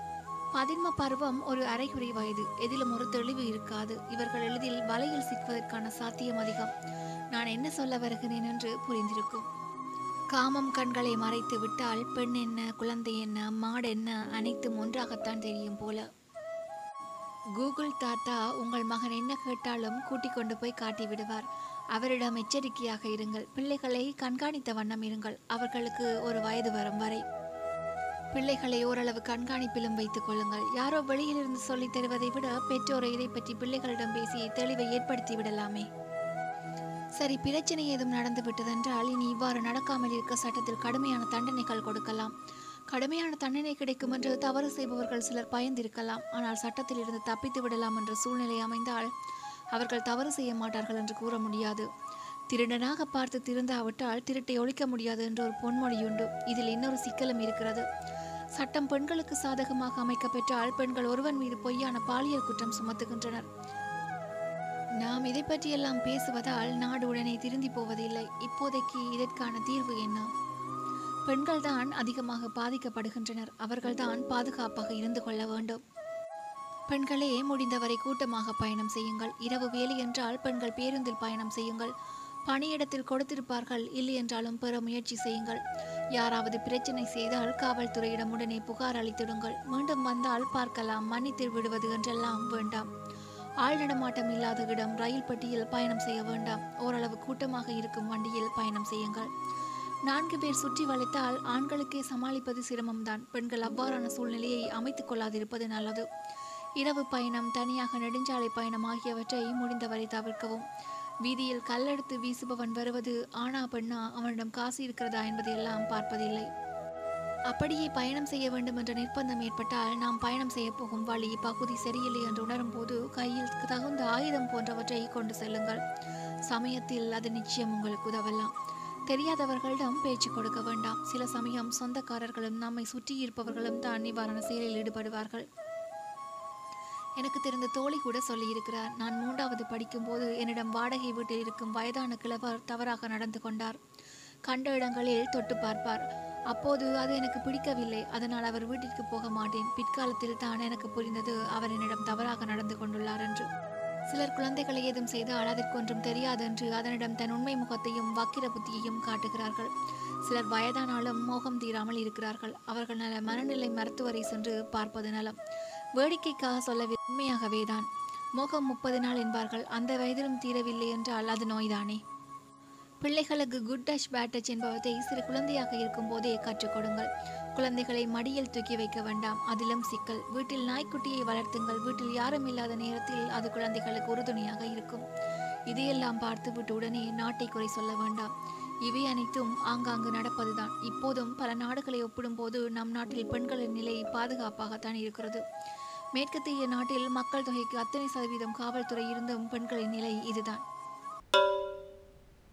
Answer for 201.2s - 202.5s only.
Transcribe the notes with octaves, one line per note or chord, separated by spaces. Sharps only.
G4 C#5 D5 B5 F6 F#7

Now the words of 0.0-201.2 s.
பதின்ம பருவம் ஒரு அரைகுறை வயது. எதிலும் ஒரு தெளிவு இருக்காது. இவர்கள் எளிதில் வலையில் சிக்குவதற்கான சாத்தியம் அதிகம். நான் என்ன சொல்ல வருகிறேன் என்று புரிந்திருக்கும். காமம் கண்களை மறைத்து விட்டால் பெண் என்ன குழந்தை என்ன மாடு என்ன அனைத்தும் ஒன்றாகத்தான் தெரியும் போல. கூகுள் தாத்தா உங்கள் மகன் என்ன கேட்டாலும் கூட்டிக் கொண்டு போய் காட்டி விடுவார். அவரிடம் எச்சரிக்கையாக இருங்கள். பிள்ளைகளை கண்காணித்த வண்ணம் இருங்கள். அவர்களுக்கு ஒரு வயது வரும் வரை. பிள்ளைகளை ஓரளவு கண்காணிப்பிலும் வைத்துக் கொள்ளுங்கள். யாரோ வெளியிலிருந்து சொல்லித் தருவதை விட பெற்றோரை இதை பற்றி பிள்ளைகளிடம் பேசி தெளிவை ஏற்படுத்தி விடலாமே. சரி பிரச்சனை ஏதும் நடந்து விட்டதென்றால் இனி இவ்வாறு நடக்காமல் இருக்க சட்டத்தில் கடுமையான தண்டனைகள் கொடுக்கலாம். கடுமையான தண்டனை கிடைக்கும் என்று தவறு செய்பவர்கள் சிலர் பயந்திருக்கலாம். ஆனால் சட்டத்தில் இருந்து தப்பித்து விடலாம் என்ற சூழ்நிலை அமைந்தால் அவர்கள் தவறு செய்ய மாட்டார்கள் என்று கூற முடியாது. திருடனாக பார்த்து திருந்தாவிட்டால் திருட்டை ஒழிக்க முடியாது என்ற ஒரு பொன்மொழியுண்டு. இதில் இன்னொரு சிக்கலும் இருக்கிறது. சட்டம் பெண்களுக்கு சாதகமாக அமைக்கப்பெற்றால் பெண்கள் ஒருவன் மீது பொய்யான பாலியல் குற்றம் சுமத்துகின்றனர். நாம் இதை பற்றியெல்லாம் பேசுவதால் நாடு உடனே திருந்தி போவதில்லை. இப்போதைக்கு இதற்கான தீர்வு என்ன? பெண்கள்தான் அதிகமாக பாதிக்கப்படுகின்றனர். அவர்கள்தான் பாதுகாப்பாக இருந்து கொள்ள வேண்டும். பெண்களே முடிந்தவரை கூட்டமாக பயணம் செய்யுங்கள். இரவு வேலை என்றால் பெண்கள் பேருந்தில் பயணம் செய்யுங்கள். பணியிடத்தில் கொடுத்திருப்பார்கள். இல்லை என்றாலும் பெற முயற்சி செய்யுங்கள். யாராவது பிரச்சனை செய்தால் காவல்துறையிடம் உடனே புகார் அளித்திடுங்கள். மீண்டும் வந்தால் பார்க்கலாம். மன்னித்து விடுவது என்றெல்லாம் வேண்டாம். ஆள் நடமாட்டம் இல்லாத இடம் ரயில் பெட்டியில் பயணம் செய்ய வேண்டாம். ஓரளவு கூட்டமாக இருக்கும் வண்டியில் பயணம் செய்யுங்கள். நான்கு பேர் சுற்றி வளைத்தால் ஆண்களுக்கே சமாளிப்பது சிரமம்தான். பெண்கள் அவ்வாறான சூழ்நிலையை அமைத்துக் கொள்ளாதிருப்பது நல்லது. இரவு பயணம் தனியாக நெடுஞ்சாலை பயணம் ஆகியவற்றை முடிந்தவரை தவிர்க்கவும். வீதியில் கல்லெடுத்து வீசுபவன் வருவது ஆனா பெண்ணா அவனிடம் காசு இருக்கிறதா என்பதையெல்லாம் பார்ப்பதில்லை. அப்படியே பயணம் செய்ய வேண்டும் என்ற நிர்பந்தம் ஏற்பட்டால் நாம் பயணம் செய்ய போகும் வழி பகுதி சரியில்லை என்று உணரும் போது கையில் தகுந்த ஆயுதம் போன்றவற்றை கொண்டு செல்லுங்கள். சமயத்தில் அது நிச்சயம் உங்களுக்கு உதவலாம். தெரியாதவர்களிடம் பேச்சு கொடுக்க வேண்டாம். சில சமயம் சொந்தக்காரர்களும் நம்மை சுற்றி இருப்பவர்களும் தான் நிவாரண செயலில் ஈடுபடுவார்கள். எனக்கு தெரிந்த தோழி கூட சொல்லியிருக்கிறார். நான் மூன்றாவது படிக்கும்போது என்னிடம் வாடகை வீட்டில் இருக்கும் வயதான கிழவர் தவறாக நடந்து கொண்டார். கண்ட இடங்களில் தொட்டு பார்ப்பார். அப்போது அது எனக்கு பிடிக்கவில்லை. அதனால் அவர் வீட்டிற்கு போக மாட்டேன். பிற்காலத்தில் தான் எனக்கு புரிந்தது அவர் என்னிடம் தவறாக நடந்து கொண்டுள்ளார் என்று. சிலர் குழந்தைகளை ஏதும் செய்தால் அதற்கு ஒன்றும் தெரியாதென்று அதனிடம் தன் உண்மை முகத்தையும் வக்கிர புத்தியையும் காட்டுகிறார்கள். சிலர் வயதானாலும் மோகம் தீராமல் இருக்கிறார்கள். அவர்கள் நல மனநிலை மருத்துவரை சென்று பார்ப்பது நலம். வேடிக்கைக்காக சொல்ல உண்மையாகவே தான் மோகம் முப்பது நாள் என்பார்கள். அந்த வயதிலும் தீரவில்லை என்றால் அது நோய்தானே? பிள்ளைகளுக்கு குட் டச் பேட்டச் என்பவற்றை சிறு குழந்தையாக இருக்கும் போதே கற்றுக் கொடுங்கள். குழந்தைகளை மடியில் தூக்கி வைக்க வேண்டாம். அதிலும் சிக்கல். வீட்டில் நாய்க்குட்டியை வளர்த்துங்கள். வீட்டில் யாரும் இல்லாத நேரத்தில் அது குழந்தைகளுக்கு உறுதுணையாக இருக்கும். இதையெல்லாம் பார்த்துவிட்டு உடனே நாட்டை குறை சொல்ல வேண்டாம். இவை அனைத்தும் ஆங்காங்கு நடப்பதுதான். இப்போதும் பல நாடுகளை ஒப்பிடும்போது நம் நாட்டில் பெண்களின் நிலை பாதுகாப்பாகத்தான் இருக்கிறது. மேற்கத்திய நாட்டில் மக்கள் தொகைக்கு அத்தனை சதவீதம் காவல்துறை இருந்தும் பெண்களின் நிலை இதுதான்.